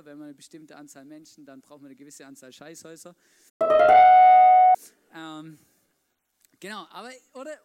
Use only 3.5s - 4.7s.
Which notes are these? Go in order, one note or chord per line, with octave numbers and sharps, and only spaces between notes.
E5
D#5
F5
F#5